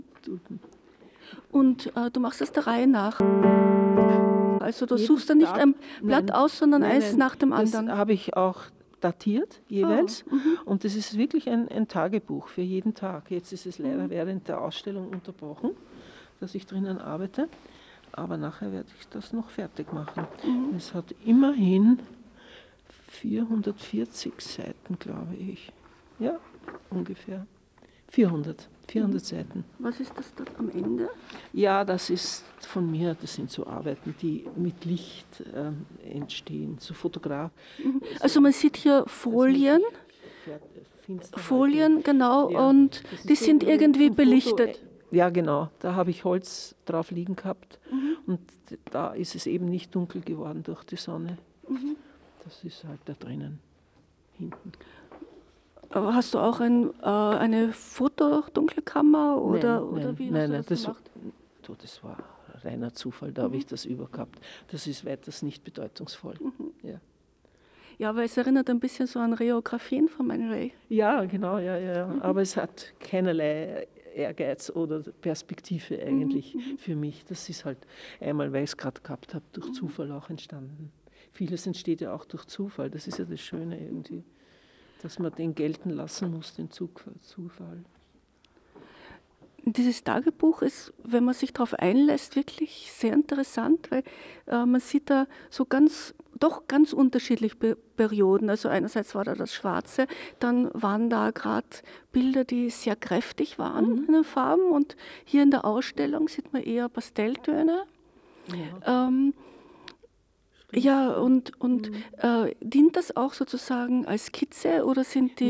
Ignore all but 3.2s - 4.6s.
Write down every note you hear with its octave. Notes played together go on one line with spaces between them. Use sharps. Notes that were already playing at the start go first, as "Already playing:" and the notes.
Already playing: G3 A3
G3 A3
G3 A3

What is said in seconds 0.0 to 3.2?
Tulpen. Und äh, du machst das der Reihe nach.